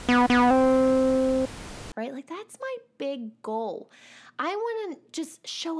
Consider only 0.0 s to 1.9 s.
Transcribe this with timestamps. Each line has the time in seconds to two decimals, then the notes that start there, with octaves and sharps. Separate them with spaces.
0.09 B3
0.30 B3
0.51 C4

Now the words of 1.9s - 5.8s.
right? Like that's my big goal. I want to just show